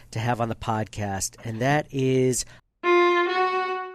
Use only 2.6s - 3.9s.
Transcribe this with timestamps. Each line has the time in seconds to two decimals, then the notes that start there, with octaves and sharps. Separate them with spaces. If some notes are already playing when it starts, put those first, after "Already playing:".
2.85 F4
3.28 F#4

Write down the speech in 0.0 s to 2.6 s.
to have on the podcast, and that is